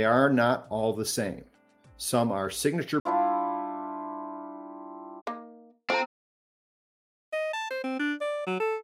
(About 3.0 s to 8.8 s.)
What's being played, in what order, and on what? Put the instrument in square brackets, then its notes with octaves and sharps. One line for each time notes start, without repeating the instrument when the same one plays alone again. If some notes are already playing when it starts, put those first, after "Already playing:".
[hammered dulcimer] G3 D4 E4 F4
[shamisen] A#3 D#4
[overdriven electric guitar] C4 [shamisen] F4 A4 [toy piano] C5 A#5
[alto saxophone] D#5
A5
C5
C4
D4
D5
F#3
A4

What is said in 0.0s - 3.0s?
are not all the same. Some are signature